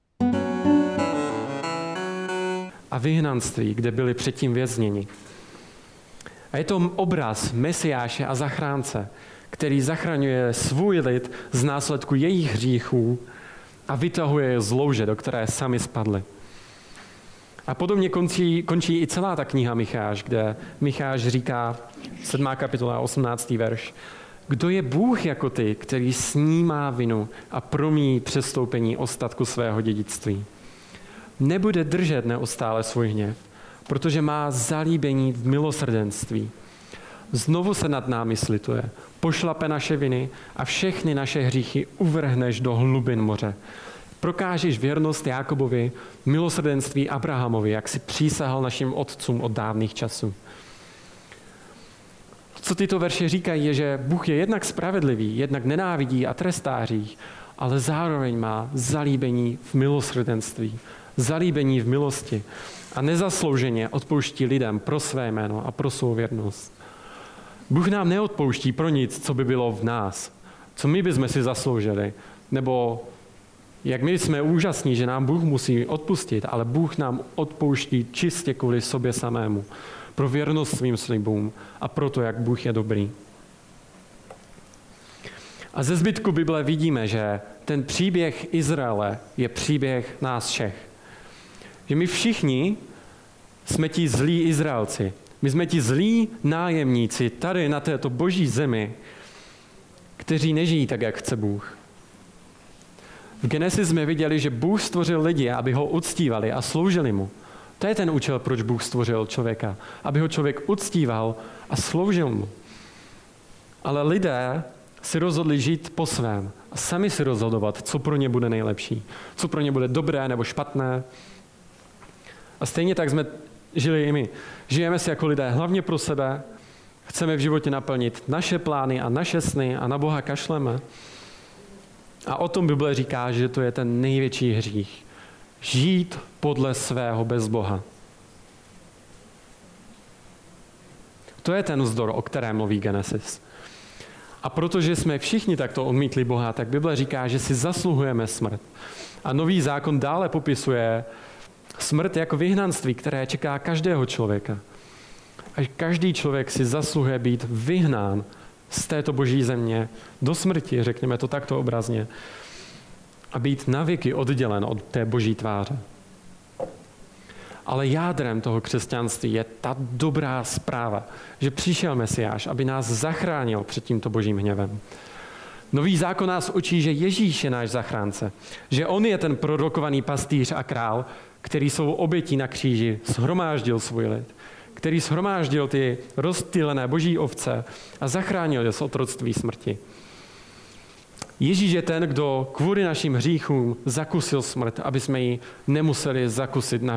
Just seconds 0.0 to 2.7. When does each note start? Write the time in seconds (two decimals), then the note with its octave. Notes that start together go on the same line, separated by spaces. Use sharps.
0.20 B3
0.33 F#3 C#4
0.65 D4
0.97 E3 C#4
1.14 D3
1.30 A2
1.46 C#3
1.63 E3
1.95 F#3
2.28 F#3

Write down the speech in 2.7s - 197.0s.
a vyhnanství, kde byli předtím vězněni. A je to obraz Mesiáše a zachránce, který zachraňuje svůj lid z následku jejich hříchů a vytahuje je z louže, do které sami spadli. A podobně končí, končí i celá ta kniha Micháš, kde Micháš říká, 7. kapitola, 18. verš, kdo je Bůh jako ty, který snímá vinu a promíjí přestoupení ostatku svého dědictví? Nebude držet neustále svůj hněv, protože má zalíbení v milosrdenství. Znovu se nad námi slituje, pošlape naše viny a všechny naše hříchy uvrhneš do hlubin moře. Prokážeš věrnost Jákobovi, milosrdenství Abrahamovi, jak si přísahal našim otcům od dávných časů. Co tyto verše říkají, je, že Bůh je jednak spravedlivý, jednak nenávidí a trestá hřích, ale zároveň má zalíbení v milosrdenství, zalíbení v milosti a nezaslouženě odpouští lidem pro své jméno a pro svou věrnost. Bůh nám neodpouští pro nic, co by bylo v nás, co my bychom si zasloužili, nebo jak my jsme úžasní, že nám Bůh musí odpustit, ale Bůh nám odpouští čistě kvůli sobě samému, pro věrnost svým slibům a proto, jak Bůh je dobrý. A ze zbytku Bible vidíme, že ten příběh Izraele je příběh nás všech. Že my všichni jsme ti zlí Izraelci. My jsme ti zlí nájemníci tady na této boží zemi, kteří nežijí tak, jak chce Bůh. V Genesis jsme viděli, že Bůh stvořil lidi, aby ho uctívali a sloužili mu. To je ten účel, proč Bůh stvořil člověka. Aby ho člověk uctíval a sloužil mu. Ale lidé si rozhodli žít po svém a sami si rozhodovat, co pro ně bude nejlepší. Co pro ně bude dobré nebo špatné. A stejně tak jsme žili i my. Žijeme si jako lidé hlavně pro sebe, chceme v životě naplnit naše plány a naše sny a na Boha kašleme. A o tom Bible říká, že to je ten největší hřích. Žít podle svého bez Boha. To je ten vzdor, o kterém mluví Genesis. A protože jsme všichni takto odmítli Boha, tak Bible říká, že si zasluhujeme smrt. A nový zákon dále popisuje smrt jako vyhnanství, které čeká každého člověka. A každý člověk si zasluhuje být vyhnán z této boží země do smrti, řekněme to takto obrazně, a být navěky oddělen od té boží tváře. Ale jádrem toho křesťanství je ta dobrá zpráva, že přišel Mesiáš, aby nás zachránil před tímto božím hněvem. Nový zákon nás učí, že Ježíš je náš zachránce, že on je ten prorokovaný pastýř a král, který svou obětí na kříži shromáždil svůj lid, který shromáždil ty rozptýlené boží ovce a zachránil je z otroctví smrti. Ježíš je ten, kdo kvůli našim hříchům zakusil smrt, aby jsme ji nemuseli zakusit na